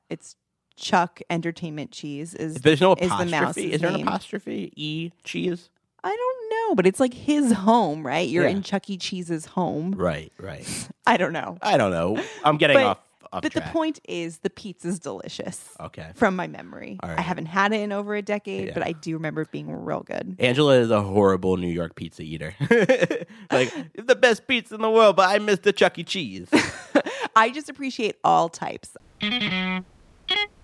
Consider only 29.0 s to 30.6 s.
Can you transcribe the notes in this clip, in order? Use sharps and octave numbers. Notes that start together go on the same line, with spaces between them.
G#3
B3
G#3
D#3
F#3
F#4
G#4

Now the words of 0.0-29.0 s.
It's Chuck Entertainment Cheese. Is There's no is the apostrophe. Is there an name. apostrophe? E cheese. I don't know, but it's like his home, right? You're Yeah. in Chuck E. Cheese's home. Right, right. I don't know. I don't know. I'm getting But- off. off But the track. point is, the pizza's delicious. Okay. From my memory, All I haven't had it in over a decade, Yeah. but I do remember it being real good. Angela is a horrible New York pizza eater. like it's the best pizza in the world, but I miss the Chuck E. Cheese. I just appreciate all types.